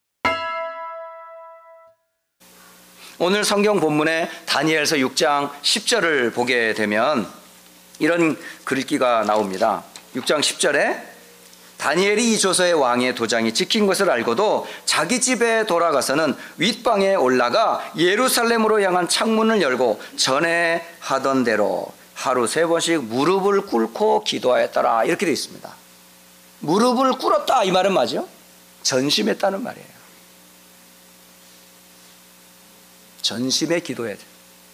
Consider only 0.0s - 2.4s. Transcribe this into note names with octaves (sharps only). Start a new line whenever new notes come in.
E5 B5 E6 G#6 C7 F7